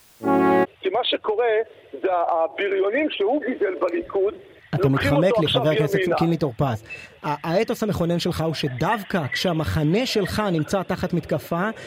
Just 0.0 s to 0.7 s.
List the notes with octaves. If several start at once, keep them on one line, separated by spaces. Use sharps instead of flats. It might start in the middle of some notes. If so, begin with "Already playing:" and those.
A2 F#3 C#4 F#4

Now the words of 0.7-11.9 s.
כי מה שקורה זה הבריונים שהוא גידל בליכוד, אתה מתחמק לי, חבר הכנסת קינלי טור פז. האתוס המכונן שלך הוא שדווקא כשהמחנה שלך נמצא תחת מתקפה,